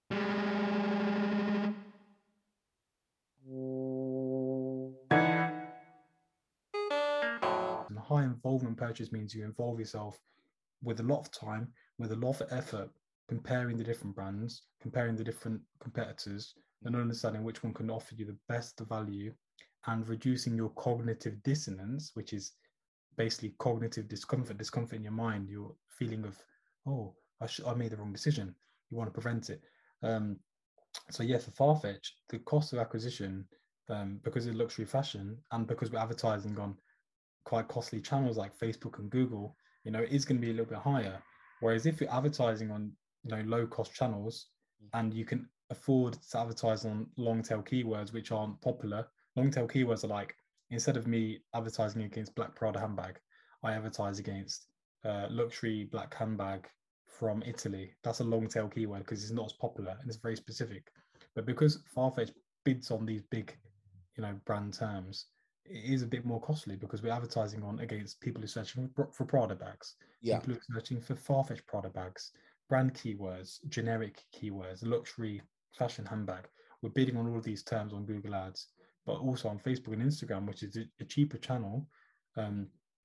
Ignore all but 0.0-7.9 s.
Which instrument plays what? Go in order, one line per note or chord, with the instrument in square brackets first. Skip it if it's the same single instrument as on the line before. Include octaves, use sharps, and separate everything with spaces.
[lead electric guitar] G3 G#3
[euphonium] C3
[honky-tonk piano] D3 G#6 [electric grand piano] E3 D#4 E4 [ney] F#5
[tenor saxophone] G#4
D4
[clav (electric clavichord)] A#3
[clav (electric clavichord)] F2 A2 D3 [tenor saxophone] F#3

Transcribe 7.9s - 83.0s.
And a high involvement purchase means you involve yourself with a lot of time, with a lot of effort, comparing the different brands, comparing the different competitors, and understanding which one can offer you the best value and reducing your cognitive dissonance, which is basically cognitive discomfort, discomfort in your mind, your feeling of, oh, I, sh- I made the wrong decision. You want to prevent it. Um, so yeah, for Farfetch, the cost of acquisition, um, because of luxury fashion and because we're advertising on quite costly channels like Facebook and Google, you know, it is going to be a little bit higher. Whereas if you're advertising on, you know, low cost channels and you can afford to advertise on long tail keywords which aren't popular, long tail keywords are like instead of me advertising against black Prada handbag, I advertise against uh, luxury black handbag from Italy. That's a long tail keyword because it's not as popular and it's very specific. But because Farfetch bids on these big, you know, brand terms, it is a bit more costly because we're advertising on against people who are searching for, for Prada bags, yeah. people who are searching for Farfetch Prada bags, brand keywords, generic keywords, luxury fashion handbag. We're bidding on all of these terms on Google Ads, but also on Facebook and Instagram, which is a cheaper channel. Um,